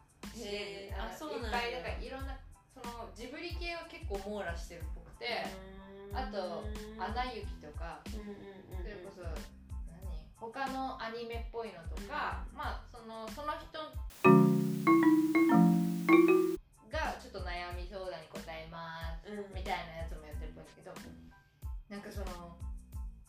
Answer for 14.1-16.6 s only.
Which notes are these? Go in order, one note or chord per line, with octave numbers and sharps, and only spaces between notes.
D3 F3 G#3 C#4 F#4
E4
D#4
E4
F3 A3 C#4
E4
F4
F#4